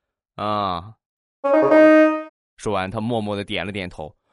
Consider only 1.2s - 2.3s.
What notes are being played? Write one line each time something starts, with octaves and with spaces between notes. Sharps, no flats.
C#4
D#4
C#3
D#4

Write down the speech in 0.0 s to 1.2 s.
啊，